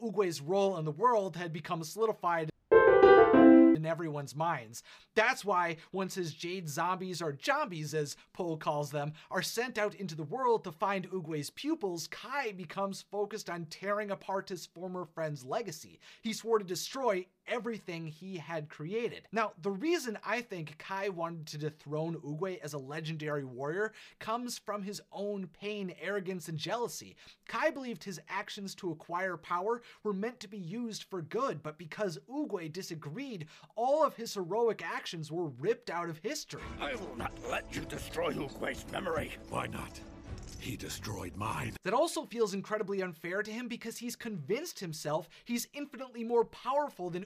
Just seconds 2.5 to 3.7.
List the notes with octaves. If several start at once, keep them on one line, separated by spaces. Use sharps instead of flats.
A4 C5
G4 B4
G4 B4
F4 A4
C4 E4